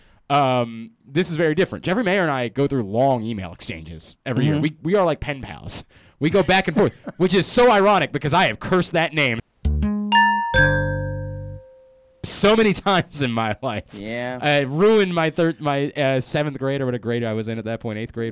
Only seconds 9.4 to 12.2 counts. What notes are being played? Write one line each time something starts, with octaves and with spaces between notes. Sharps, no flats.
D2
G#3
A#5 A6
G1 D3 C5 G6 G#6